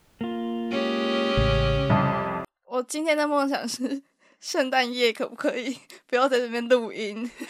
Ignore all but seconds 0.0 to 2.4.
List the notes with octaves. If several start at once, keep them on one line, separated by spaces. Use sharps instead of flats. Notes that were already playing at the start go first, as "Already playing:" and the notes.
A#3 F4
G#3 C#4 G4
A1 C#3
C2 F2 G3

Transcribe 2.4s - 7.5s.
我今天的梦想是圣诞夜可不可以 不要在这边录音？